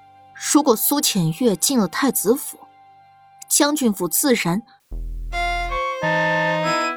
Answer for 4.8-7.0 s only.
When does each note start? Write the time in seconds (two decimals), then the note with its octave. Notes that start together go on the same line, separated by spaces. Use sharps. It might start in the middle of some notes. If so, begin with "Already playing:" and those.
4.91 E1
5.32 F4 F5
5.71 C5 C#6
6.03 E3 D#4 A5
6.64 B3 E4 D#7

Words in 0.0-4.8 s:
如果苏浅月进了太子府，将军府自然